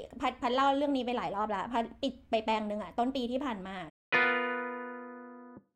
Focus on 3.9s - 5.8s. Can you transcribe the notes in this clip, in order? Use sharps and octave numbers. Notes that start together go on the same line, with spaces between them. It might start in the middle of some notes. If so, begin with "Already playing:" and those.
B3 F4 A#4 B4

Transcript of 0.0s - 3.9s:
พัดพัดเล่าเรื่องนี้ไปหลายรอบแล้วพัดปิดไปแปลงหนึ่งอะต้นปีที่ผ่านมา